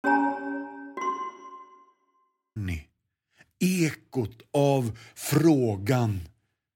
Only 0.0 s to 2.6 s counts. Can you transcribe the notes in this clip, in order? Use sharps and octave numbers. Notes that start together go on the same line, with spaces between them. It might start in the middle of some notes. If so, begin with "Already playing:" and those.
C#4 G4 C#5 G#5 A#5
F#4 C6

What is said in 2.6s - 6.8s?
ni ekot av frågan